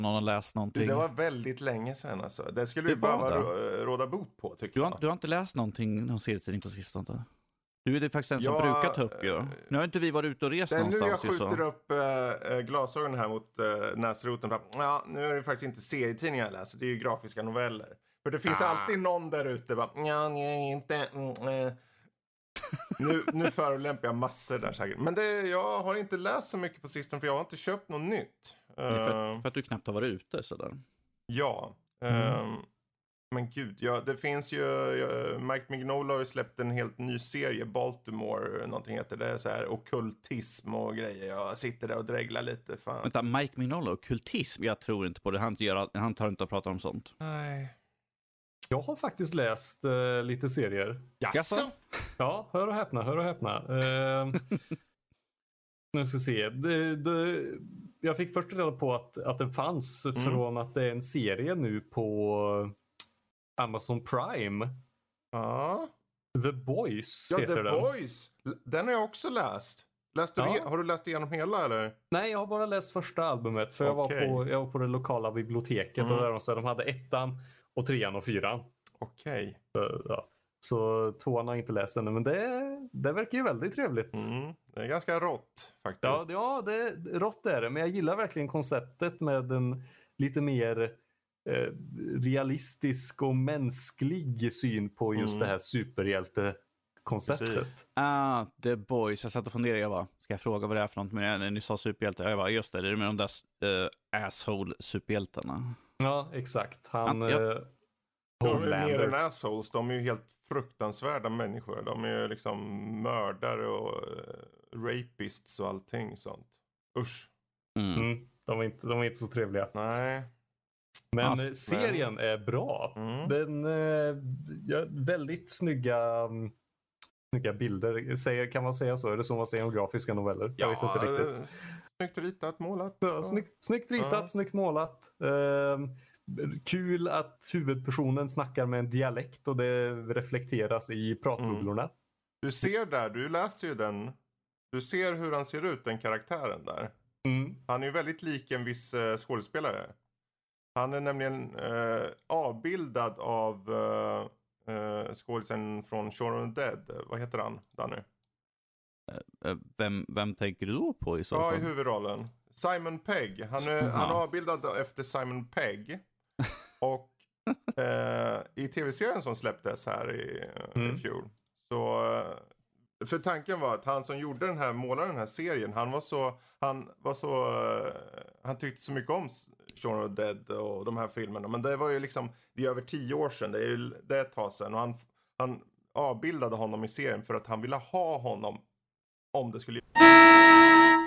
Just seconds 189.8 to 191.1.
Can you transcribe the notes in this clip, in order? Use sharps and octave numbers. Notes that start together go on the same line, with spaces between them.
E4 A#5